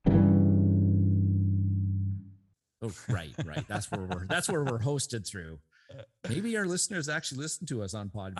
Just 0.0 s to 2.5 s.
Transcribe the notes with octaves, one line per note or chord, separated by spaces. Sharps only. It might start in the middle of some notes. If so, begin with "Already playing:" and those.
G2 C#3 E3 G3